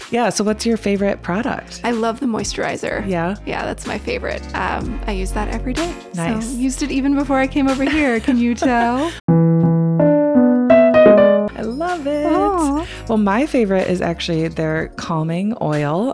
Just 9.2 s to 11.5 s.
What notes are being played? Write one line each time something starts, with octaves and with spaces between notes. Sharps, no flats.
E3
E3
D4
B3
B3 E5
D#5
G#3
D5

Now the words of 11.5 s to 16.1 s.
I love it. Aw. Well, my favorite is actually their calming oil.